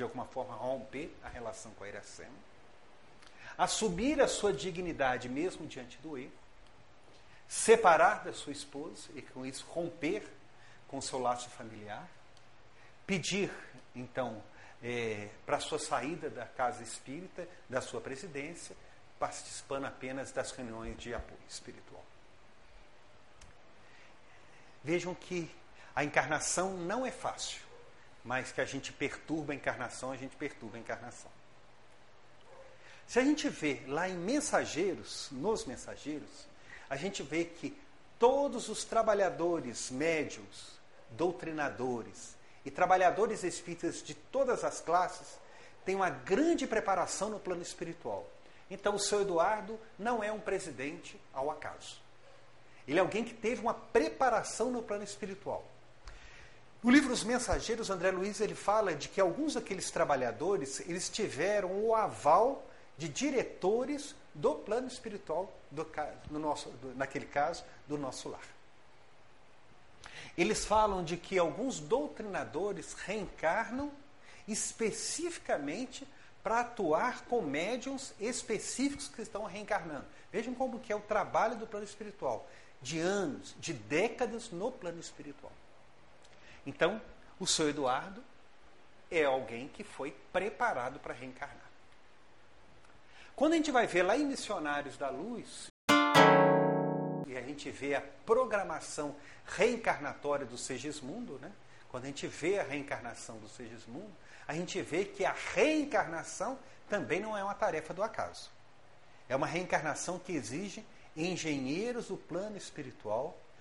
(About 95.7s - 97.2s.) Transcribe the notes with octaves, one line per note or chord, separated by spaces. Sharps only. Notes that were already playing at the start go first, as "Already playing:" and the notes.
D4 F4 D5
D#3 F#3 A3 C#4 E4